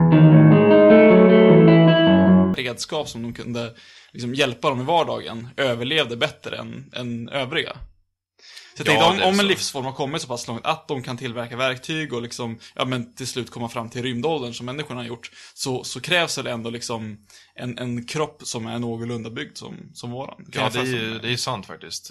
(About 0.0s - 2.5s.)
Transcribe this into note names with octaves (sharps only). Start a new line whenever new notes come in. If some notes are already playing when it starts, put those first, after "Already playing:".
Already playing: E2
D#3
A2
G#3
D#4
A3
F#3
A3
E3
E4
E4
F#2
F#2